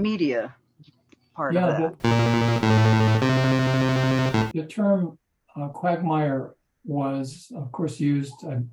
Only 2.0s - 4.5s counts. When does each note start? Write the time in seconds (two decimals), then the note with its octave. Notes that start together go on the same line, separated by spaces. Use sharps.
2.04 A#2
2.63 A2
3.22 C3
4.34 A2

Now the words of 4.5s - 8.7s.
the, the term uh, quagmire was of course used uh,